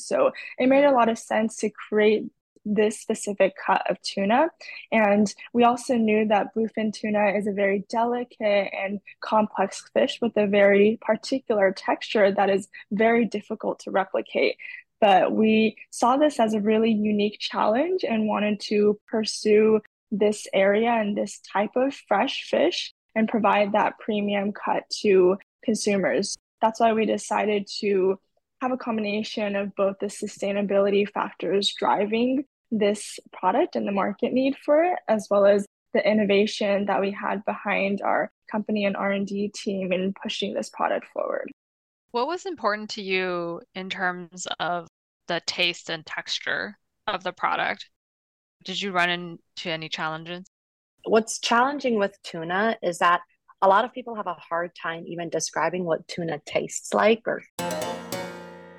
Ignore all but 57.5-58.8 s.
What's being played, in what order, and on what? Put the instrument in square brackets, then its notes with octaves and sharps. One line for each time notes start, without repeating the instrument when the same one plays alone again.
[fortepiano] F2 [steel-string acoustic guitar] F3
[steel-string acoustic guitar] D#3
[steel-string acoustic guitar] F3 [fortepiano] A#3
[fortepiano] F3 [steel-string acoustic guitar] F#3